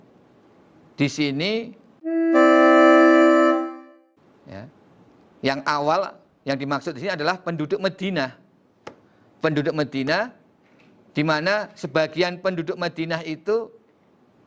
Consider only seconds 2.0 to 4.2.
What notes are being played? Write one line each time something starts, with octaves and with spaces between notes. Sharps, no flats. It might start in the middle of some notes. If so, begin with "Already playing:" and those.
E4
C4 D5